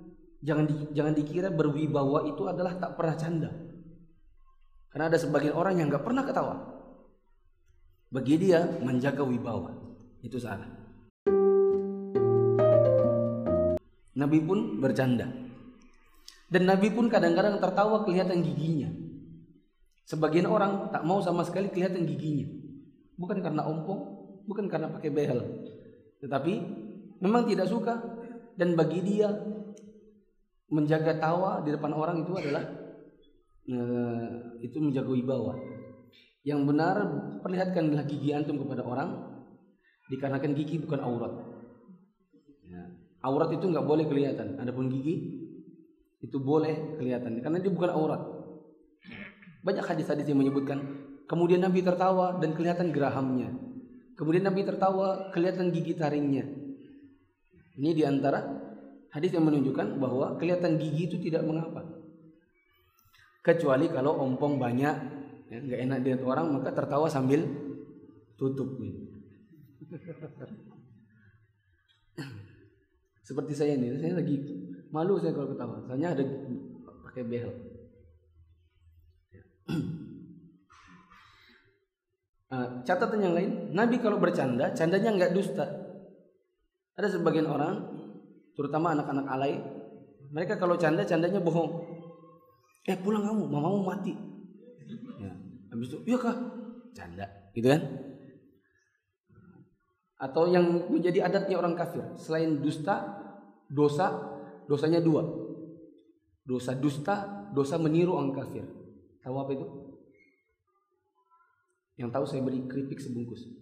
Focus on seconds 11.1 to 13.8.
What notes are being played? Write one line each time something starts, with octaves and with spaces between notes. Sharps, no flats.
G3 G4
G3
A#2 G4
A#2 D#5
D5
C5
D5
A#3
F2 D#5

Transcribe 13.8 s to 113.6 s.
Nabi pun bercanda. Dan Nabi pun kadang-kadang tertawa kelihatan giginya. Sebagian orang tak mau sama sekali kelihatan giginya. Bukan karena ompong, bukan karena pakai behel. Tetapi memang tidak suka dan bagi dia menjaga tawa di depan orang itu adalah uh, itu menjaga wibawa. Yang benar perlihatkanlah gigi antum kepada orang dikarenakan gigi bukan aurat. Ya. Aurat itu nggak boleh kelihatan. Adapun gigi itu boleh kelihatan karena dia bukan aurat. Banyak hadis-hadis yang menyebutkan kemudian Nabi tertawa dan kelihatan gerahamnya. Kemudian Nabi tertawa kelihatan gigi taringnya. Ini di antara hadis yang menunjukkan bahwa kelihatan gigi itu tidak mengapa. Kecuali kalau ompong banyak, ya, nggak enak dilihat orang maka tertawa sambil tutup. Seperti saya ini, saya lagi Malu saya kalau ketawa. Soalnya ada pakai behel. Uh, catatan yang lain, Nabi kalau bercanda, candanya nggak dusta. Ada sebagian orang, terutama anak-anak alay, mereka kalau canda, candanya bohong. Eh pulang kamu, mamamu mati. Ya. Habis itu, iya kah? Canda, gitu kan? Atau yang menjadi adatnya orang kafir, selain dusta, dosa, dosanya dua. Dosa dusta, dosa meniru orang kafir. Tahu apa itu? Yang tahu saya beri keripik sebungkus.